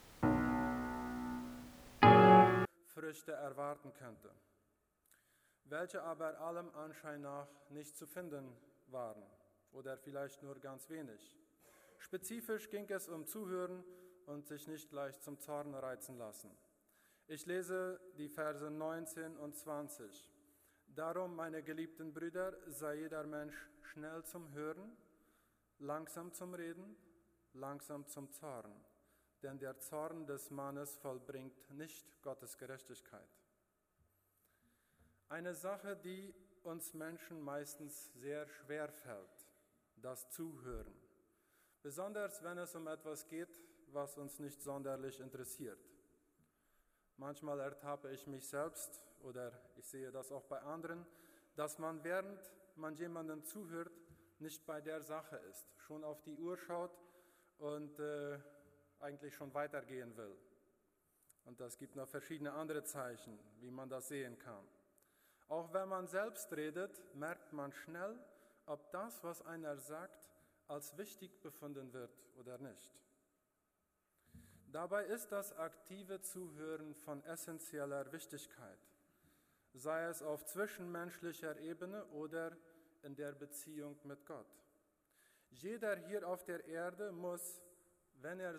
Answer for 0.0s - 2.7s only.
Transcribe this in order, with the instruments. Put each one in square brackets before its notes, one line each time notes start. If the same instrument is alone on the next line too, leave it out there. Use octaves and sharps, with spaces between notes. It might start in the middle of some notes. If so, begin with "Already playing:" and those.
[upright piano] B1
[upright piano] A#2 [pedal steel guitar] F#3 G#4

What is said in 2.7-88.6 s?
Früchte erwarten könnte, welche aber allem Anschein nach nicht zu finden waren oder vielleicht nur ganz wenig. Spezifisch ging es um Zuhören und sich nicht gleich zum Zorn reizen lassen. Ich lese die Verse 19 und 20. Darum, meine geliebten Brüder, sei jeder Mensch schnell zum Hören, langsam zum Reden, langsam zum Zorn, denn der Zorn des Mannes vollbringt nicht Gottes Gerechtigkeit. Eine Sache, die uns Menschen meistens sehr schwer fällt, das Zuhören, besonders wenn es um etwas geht, was uns nicht sonderlich interessiert. Manchmal ertappe ich mich selbst oder ich sehe das auch bei anderen, dass man während man jemandem zuhört, nicht bei der Sache ist, schon auf die Uhr schaut und äh, eigentlich schon weitergehen will. Und das gibt noch verschiedene andere Zeichen, wie man das sehen kann. Auch wenn man selbst redet, merkt man schnell, ob das, was einer sagt, als wichtig befunden wird oder nicht. Dabei ist das aktive Zuhören von essentieller Wichtigkeit, sei es auf zwischenmenschlicher Ebene oder in der Beziehung mit Gott. Jeder hier auf der Erde muss, wenn er